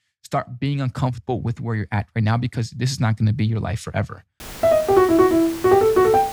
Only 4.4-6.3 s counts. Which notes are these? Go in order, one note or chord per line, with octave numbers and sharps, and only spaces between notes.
E5
D#5
G4
F#4
E4
F#4
E4
F#4
G4
A4
F#4
A4
G5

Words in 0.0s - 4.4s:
Start being uncomfortable with where you're at right now because this is not going to be your life forever.